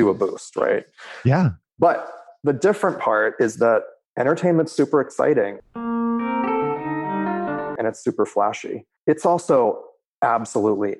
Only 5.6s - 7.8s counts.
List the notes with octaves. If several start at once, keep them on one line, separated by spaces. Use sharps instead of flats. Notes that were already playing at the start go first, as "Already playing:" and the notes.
A#3
C4 A#4
G4
A4
D3
D#4
G3 D#4
F4
D3 D4
D4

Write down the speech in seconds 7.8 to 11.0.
and it's super flashy it's also absolutely